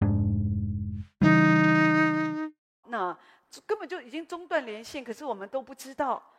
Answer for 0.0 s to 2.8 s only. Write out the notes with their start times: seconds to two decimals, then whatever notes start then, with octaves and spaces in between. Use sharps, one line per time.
0.02 F1 G#2 D4
1.22 C#3 E3 G3 D#4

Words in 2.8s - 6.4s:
那根本就已经中断连线，可是我们都不知道。